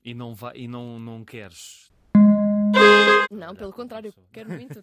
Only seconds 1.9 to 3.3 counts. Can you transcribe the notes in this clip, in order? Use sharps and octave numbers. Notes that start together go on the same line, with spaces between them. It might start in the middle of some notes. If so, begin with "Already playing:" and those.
G#3
G#4 C5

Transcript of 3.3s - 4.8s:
Não, pelo contrário, quero muito.